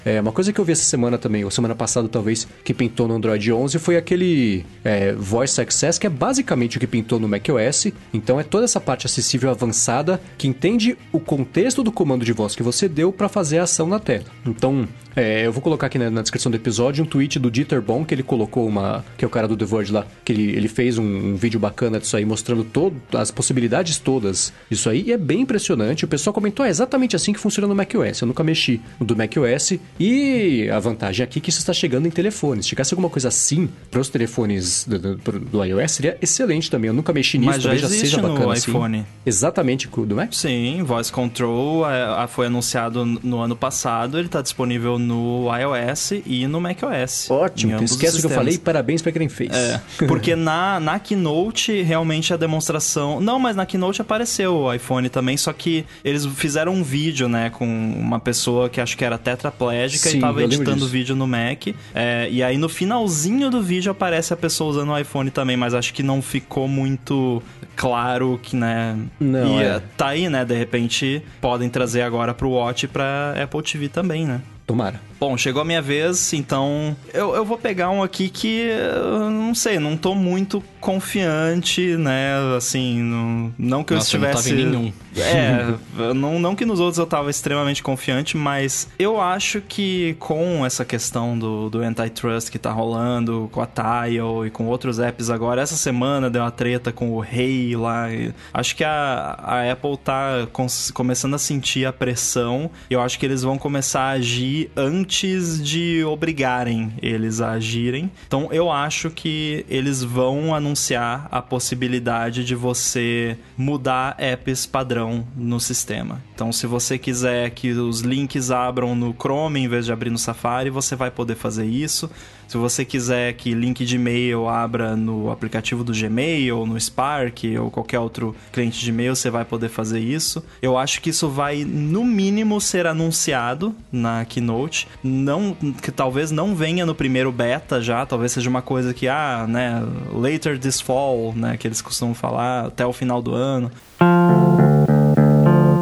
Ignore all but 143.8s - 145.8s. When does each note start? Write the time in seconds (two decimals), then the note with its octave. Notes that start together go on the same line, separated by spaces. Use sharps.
144.01 F3
144.29 D2
144.59 D2
144.88 D2
145.17 D2
145.46 F3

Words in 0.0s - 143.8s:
É, uma coisa que eu vi essa semana também, ou semana passada talvez, que pintou no Android 11 foi aquele é, Voice Access, que é basicamente o que pintou no macOS. Então é toda essa parte acessível avançada que entende o contexto do comando de voz que você deu para fazer a ação na tela. Então, é, eu vou colocar aqui na, na, descrição do episódio um tweet do Dieter Bon, que ele colocou uma. que é o cara do The Verge lá, que ele, ele fez um, um vídeo bacana disso aí, mostrando todo, as possibilidades todas disso aí, e é bem impressionante. O pessoal comentou, é exatamente assim que funciona no macOS. Eu nunca mexi no do macOS, e a vantagem aqui é que isso está chegando em telefones. Se chegasse alguma coisa assim para os telefones do, do, do, iOS, seria excelente também. Eu nunca mexi nisso, Mas já talvez já seja bacana no assim. iPhone. Exatamente, do Mac? Sim, Voice Control é, foi anunciado no ano passado, ele está disponível no iOS e no macOS. Ótimo, esquece o que eu falei, parabéns para quem fez. É, porque na, na Keynote, realmente a demonstração... Não, mas na Keynote apareceu o iPhone também, só que eles fizeram um vídeo, né, com uma pessoa que acho que era tetraplégica Sim, e tava editando o vídeo no Mac. É, e aí no finalzinho do vídeo aparece a pessoa usando o iPhone também, mas acho que não ficou muito claro que, né... Não, e é. tá aí, né, de repente podem trazer agora pro Watch pra Apple TV também, né? Tomara. Bom, chegou a minha vez, então eu, eu vou pegar um aqui que eu não sei, não tô muito confiante, né? Assim, não, não que eu Nossa, estivesse. Eu não tava em nenhum. É, não, não que nos outros eu tava extremamente confiante, mas eu acho que com essa questão do, do antitrust que tá rolando, com a Tile e com outros apps agora, essa semana deu uma treta com o Rei lá. e Acho que a, a Apple tá começando a sentir a pressão e eu acho que eles vão começar a agir antes de obrigarem eles a agirem. Então eu acho que eles vão anunciar a possibilidade de você mudar apps padrão no sistema. Então se você quiser que os links abram no Chrome em vez de abrir no Safari, você vai poder fazer isso. Se você quiser que link de e-mail abra no aplicativo do Gmail, no Spark ou qualquer outro cliente de e-mail, você vai poder fazer isso. Eu acho que isso vai, no mínimo, ser anunciado na Keynote. Não, que talvez não venha no primeiro beta já, talvez seja uma coisa que, ah, né, later this fall, né, que eles costumam falar, até o final do ano.